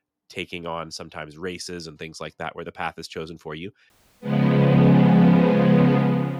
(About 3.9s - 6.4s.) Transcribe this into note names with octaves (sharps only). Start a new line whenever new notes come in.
C#3 F3 G#3 B3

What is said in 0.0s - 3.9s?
taking on sometimes races and things like that where the path is chosen for you